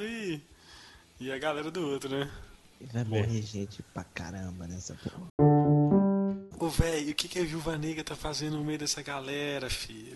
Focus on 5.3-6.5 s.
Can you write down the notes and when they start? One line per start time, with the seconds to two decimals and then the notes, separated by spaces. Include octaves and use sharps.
5.39 D3
5.65 D3
5.91 G3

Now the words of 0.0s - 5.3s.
e, e a galera do outro, né? E vai morrer gente pra caramba nessa porra.